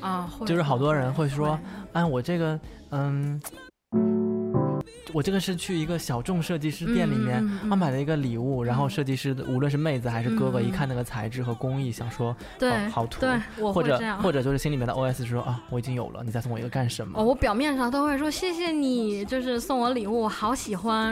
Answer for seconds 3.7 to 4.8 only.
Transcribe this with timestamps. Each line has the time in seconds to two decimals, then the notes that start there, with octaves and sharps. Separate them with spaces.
3.92 A2 F#3 A3
4.54 D3 G3 C4 E4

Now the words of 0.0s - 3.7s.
啊，就是好多人会说会，哎，我这个，嗯。